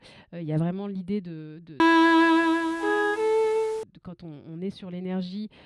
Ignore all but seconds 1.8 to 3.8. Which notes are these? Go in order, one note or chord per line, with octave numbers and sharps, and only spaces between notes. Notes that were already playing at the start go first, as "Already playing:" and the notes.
Already playing: E4
G#4
A4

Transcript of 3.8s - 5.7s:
quand on, est sur l'énergie,